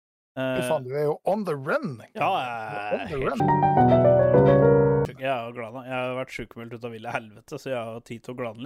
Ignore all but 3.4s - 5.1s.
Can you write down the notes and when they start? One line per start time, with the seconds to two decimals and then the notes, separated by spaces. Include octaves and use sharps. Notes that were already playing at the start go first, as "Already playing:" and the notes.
Already playing: G2 D3 F#3 G5
3.48 A#5
3.63 G5
3.77 E2 B2 F#3 F#5
3.91 E5
4.04 D5
4.19 C#5
4.34 C#2 C#3 G3 B4
4.48 C#5
4.62 A#4